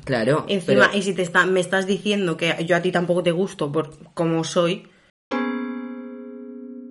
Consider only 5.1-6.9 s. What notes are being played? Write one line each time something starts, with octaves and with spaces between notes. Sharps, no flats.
A#3 B3 C#4 G#4 C5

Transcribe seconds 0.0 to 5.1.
Claro. Encima, pero- y si te está, me estás diciendo que yo a ti tampoco te gusto por como soy,